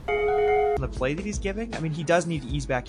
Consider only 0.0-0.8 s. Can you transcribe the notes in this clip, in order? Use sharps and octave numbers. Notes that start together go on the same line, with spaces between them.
G#4 F5
F#5
G#4
F5